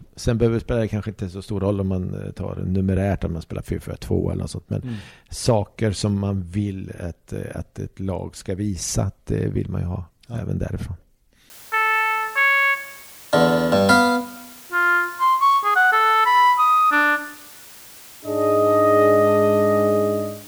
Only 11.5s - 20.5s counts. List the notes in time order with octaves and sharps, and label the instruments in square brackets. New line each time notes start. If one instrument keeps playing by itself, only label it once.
[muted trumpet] A4
C#5
[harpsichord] E2 D3
G2
B3 B4 F5
[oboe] F4
C6
C#6
G#4
F#5
A4
B5
D#6
D4
[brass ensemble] G#2 D4 G#4 D#5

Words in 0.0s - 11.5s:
Sen behöver det spela kanske inte så stor roll om man eh, tar numerärt, om man spelar 4-4-2 eller något sånt. Men Mm. saker som man vill att, eh, att ett lag ska visa, det vill man ju ha Ja. även därifrån.